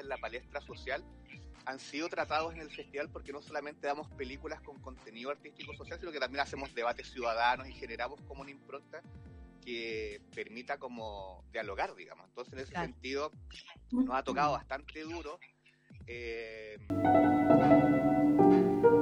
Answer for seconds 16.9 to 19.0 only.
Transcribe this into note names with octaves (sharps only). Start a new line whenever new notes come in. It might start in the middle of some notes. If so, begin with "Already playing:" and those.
Already playing: G1 F#2 D3 E5
F#5
E5
F#5
E1 D2 C#3 E5
F#5
E5
A#1 A#2 F#3 G4
A#4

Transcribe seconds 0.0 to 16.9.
en la palestra social han sido tratados en el festival porque no solamente damos películas con contenido artístico social, sino que también hacemos debates ciudadanos y generamos como una impronta que permita como dialogar, digamos. Entonces, en ese Claro. sentido, nos ha tocado bastante duro eh,